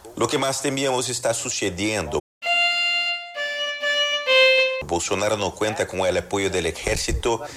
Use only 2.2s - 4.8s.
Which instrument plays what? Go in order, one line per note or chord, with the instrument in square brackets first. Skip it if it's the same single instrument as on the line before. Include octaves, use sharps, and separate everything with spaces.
[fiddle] F5
D5
D5
C5